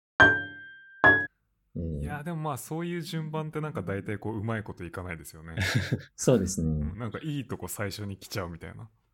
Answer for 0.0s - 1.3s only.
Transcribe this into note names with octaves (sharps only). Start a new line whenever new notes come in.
G6
G#6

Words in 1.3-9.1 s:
えーいや、でもまあそういう順番ってなんか大体こううまいこといかないですよね。そうですね。うんなんかいいとこ最初に来ちゃうみたいな。